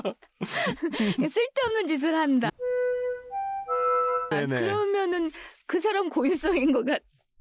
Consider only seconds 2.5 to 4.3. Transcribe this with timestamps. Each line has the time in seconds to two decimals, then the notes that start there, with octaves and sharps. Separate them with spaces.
2.60 B4
3.31 G5
3.67 B4 F5 E6